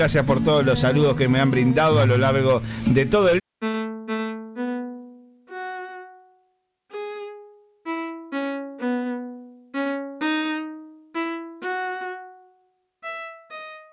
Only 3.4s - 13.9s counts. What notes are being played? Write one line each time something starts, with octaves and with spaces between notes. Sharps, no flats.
A3
A3
B3
F#4
G#4
E4
C#4
B3
C#4
D#4
E4
F#4
E5
D#5